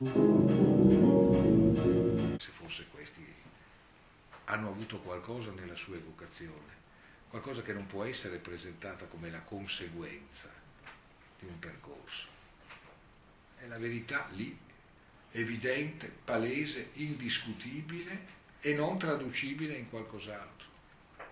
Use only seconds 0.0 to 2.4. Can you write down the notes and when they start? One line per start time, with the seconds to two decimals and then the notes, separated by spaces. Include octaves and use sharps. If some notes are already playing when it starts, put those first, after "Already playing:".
Already playing: C3
0.15 D#3 G#3 C4 E4
0.36 F#2
0.57 D#3 G3 B3 D4
0.78 C2
0.99 A#2 F#3 A#3 C#4
1.20 B1
1.41 A2 E3 G#3
1.63 A#2
1.84 F3 A#3 C#4 F4
2.06 A1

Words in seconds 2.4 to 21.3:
se forse questi hanno avuto qualcosa nella sua evocazione, qualcosa che non può essere presentata come la conseguenza di un percorso. È la verità lì evidente, palese, indiscutibile e non traducibile in qualcos'altro.